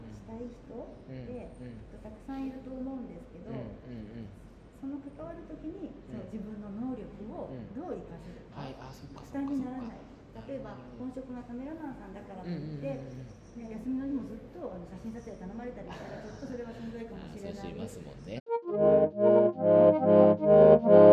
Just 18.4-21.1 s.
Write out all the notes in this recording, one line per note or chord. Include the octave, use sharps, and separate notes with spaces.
A#4
F4
F2 D#3 G#3 G#4
F4
C4
D#4
A#2 G#3
A#4
A#4
F4
G#2 F3 G#3 C4
A#3
D#4
G#2 F3 G#3 C4
C4
D#2 D#3 G#3 D#4
D#4
C4
A#3
G#2 F3 G#3 A#3
C4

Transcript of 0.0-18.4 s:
したい人って、たくさんいると思うんですけど。うんうんうんその関わるときに、そのうん自分の能力をうん。どう生かせるか、はいあそっか負担にならない。例えば本職のカメラマンさんだからといって、うんうんうんうん。ね、休みの日もずっとあの写真撮影頼まれたりしたらちょっとそれはしんどいかもあしれない。いますもんね。